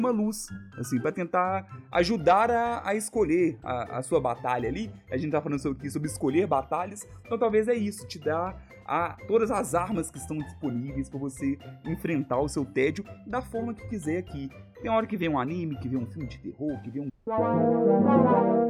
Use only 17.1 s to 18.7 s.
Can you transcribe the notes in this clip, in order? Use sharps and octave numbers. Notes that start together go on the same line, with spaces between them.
A3
G#2 A#3
E3
E3
G3
G#2
C#4
E3 C4
B3
G3 A#3
E3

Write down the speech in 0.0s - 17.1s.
uma luz, assim, para tentar ajudar a, a escolher a, a sua batalha ali. A gente tá falando sobre, aqui sobre escolher batalhas, então talvez é isso, te dar a, todas as armas que estão disponíveis para você enfrentar o seu tédio da forma que quiser aqui. Tem hora que vem um anime, que vem um filme de terror, que vem um